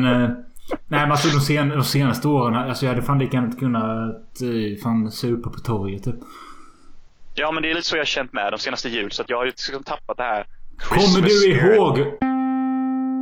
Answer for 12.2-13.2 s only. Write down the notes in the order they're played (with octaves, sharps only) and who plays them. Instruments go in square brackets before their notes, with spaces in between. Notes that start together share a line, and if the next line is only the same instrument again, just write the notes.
[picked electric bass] C4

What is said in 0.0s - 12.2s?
Eh, nej men alltså de, sen, de senaste åren. Alltså jag hade fan lika gärna kunnat eh, fan supa på torget typ. Ja, men det är lite så jag känt med de senaste jul. Så jag har ju liksom tappat det här Kommer Christmas du spirit. ihåg?